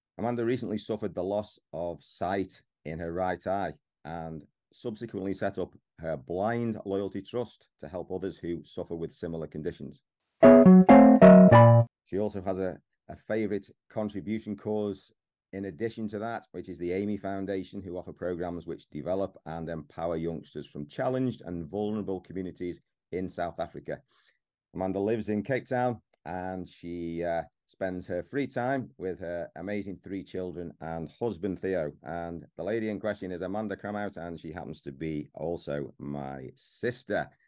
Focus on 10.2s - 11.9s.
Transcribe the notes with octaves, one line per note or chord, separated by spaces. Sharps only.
B3 G#4 C#5 E5
F#3
A3 C4 C#5 F5 F#5 G#5
F#3 A#4 D#5 E5
A#2 D5 G#5 B5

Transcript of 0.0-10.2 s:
Amanda recently suffered the loss of sight in her right eye and subsequently set up her Blind Loyalty Trust to help others who suffer with similar conditions.